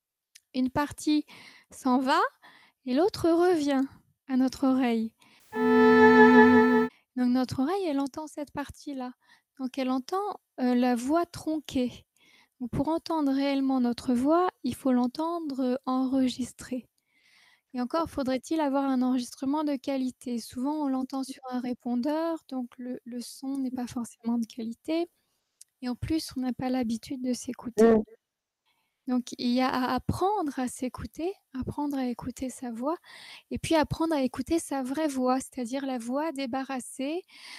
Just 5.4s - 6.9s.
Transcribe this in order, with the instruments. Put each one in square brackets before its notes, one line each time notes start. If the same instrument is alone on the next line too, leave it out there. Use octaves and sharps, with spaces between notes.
[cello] B3 A4